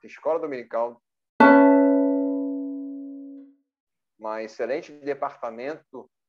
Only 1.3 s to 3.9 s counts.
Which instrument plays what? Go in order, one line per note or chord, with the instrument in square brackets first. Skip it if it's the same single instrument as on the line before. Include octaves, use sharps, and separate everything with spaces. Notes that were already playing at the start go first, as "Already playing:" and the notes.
[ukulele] C#4 B4 E5 A5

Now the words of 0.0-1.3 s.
Escola dominical,